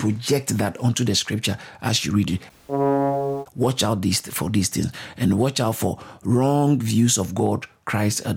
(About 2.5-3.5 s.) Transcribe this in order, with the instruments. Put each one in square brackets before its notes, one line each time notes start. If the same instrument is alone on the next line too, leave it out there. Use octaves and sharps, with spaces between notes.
[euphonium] C#3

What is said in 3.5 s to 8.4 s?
Watch out for these things, and watch out for wrong views of God, Christ, and